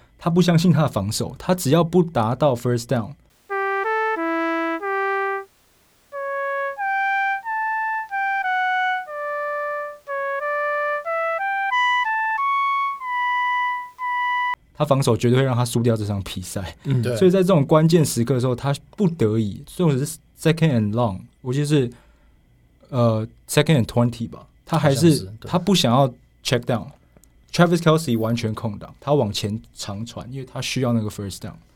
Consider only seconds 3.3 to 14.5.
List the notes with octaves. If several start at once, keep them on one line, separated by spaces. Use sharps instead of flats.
G4
A4
E4
G4
C#5
G5
A5
G5
F#5
D5
C#5
D5
E5
G5
B5
A5
C#6
B5
B5